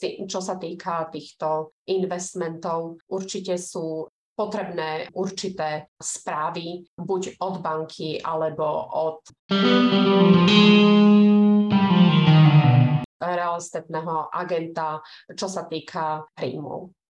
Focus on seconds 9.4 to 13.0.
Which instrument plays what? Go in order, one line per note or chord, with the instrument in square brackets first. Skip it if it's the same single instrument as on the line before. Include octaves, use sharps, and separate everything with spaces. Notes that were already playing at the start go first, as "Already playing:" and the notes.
[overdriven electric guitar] G3
B3
G3
G3
F3
F3
G#3
G3
F3
D#3
D#3
D3
B2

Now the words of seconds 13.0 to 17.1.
real agenta, čo sa týka príjmov.